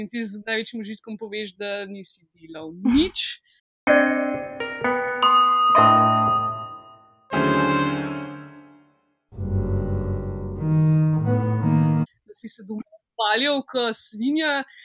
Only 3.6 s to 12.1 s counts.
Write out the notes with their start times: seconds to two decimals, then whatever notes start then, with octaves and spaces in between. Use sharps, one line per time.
3.87 C4 D4 D5 D#5 G5
4.60 A#4
4.84 B3 G5
5.23 C6 D#6
5.75 A2 D4 A#4 D#5 E5 C6
7.33 D#2 D3 F#3 A3 C#4 E4 G#4 C5
9.35 F#1 G2
10.58 D#3
11.21 A2 B3
11.60 D#3 A#3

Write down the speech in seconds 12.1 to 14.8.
da si se doma paljal, kot svinja,